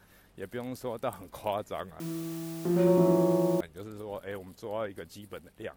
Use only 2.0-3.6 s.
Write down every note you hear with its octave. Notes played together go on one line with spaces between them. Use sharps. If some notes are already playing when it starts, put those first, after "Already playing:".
Already playing: E3
F3
F#3
F#3
E3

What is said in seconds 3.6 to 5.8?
你就是说，哎，我们做到一个基本的量，